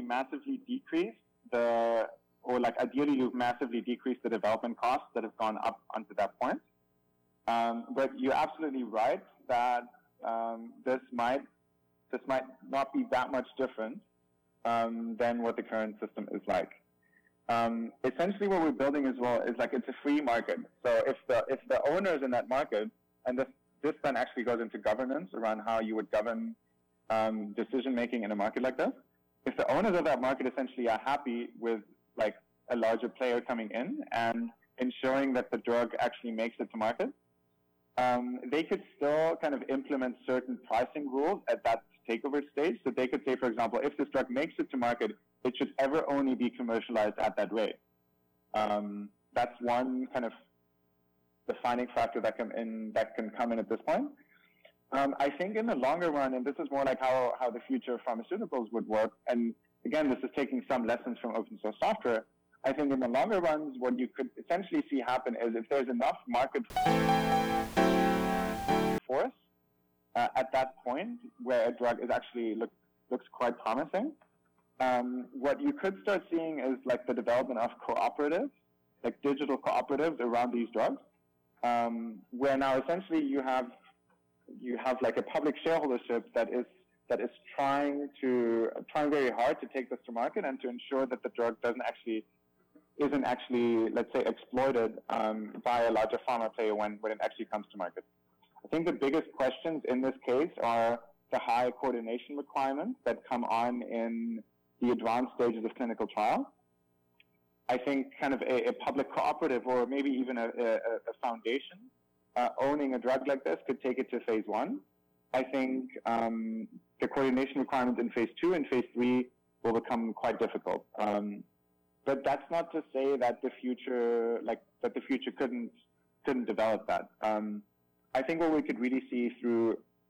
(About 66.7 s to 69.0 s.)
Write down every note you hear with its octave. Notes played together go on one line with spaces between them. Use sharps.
F#5
E3 A3 C4 G5
G5
G5
F#3 A3 C4 E4 G5
D3 F#3 A3 E4 G5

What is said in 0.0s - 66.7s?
massively decreased the, or like ideally you've massively decreased the development costs that have gone up unto that point. Um, but you're absolutely right that um, this might this might not be that much different um, than what the current system is like. Um, essentially, what we're building as well is like it's a free market. So if the if the owners in that market, and this this then actually goes into governance around how you would govern um, decision making in a market like this. If the owners of that market essentially are happy with like a larger player coming in and ensuring that the drug actually makes it to market, um, they could still kind of implement certain pricing rules at that takeover stage. So they could say, for example, if this drug makes it to market, it should ever only be commercialized at that rate. Um, that's one kind of defining factor that can in that can come in at this point. Um, I think in the longer run, and this is more like how, how the future of pharmaceuticals would work, and again, this is taking some lessons from open source software. I think in the longer runs, what you could essentially see happen is if there's enough market